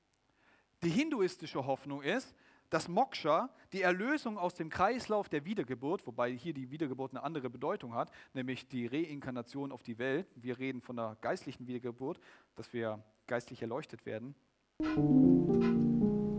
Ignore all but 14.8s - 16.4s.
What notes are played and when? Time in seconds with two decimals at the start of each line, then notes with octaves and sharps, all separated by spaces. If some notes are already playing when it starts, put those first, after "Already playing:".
Already playing: D#4
14.97 D3
15.11 C4
15.23 F3
15.49 A#3 G4
15.76 D3
16.01 G#3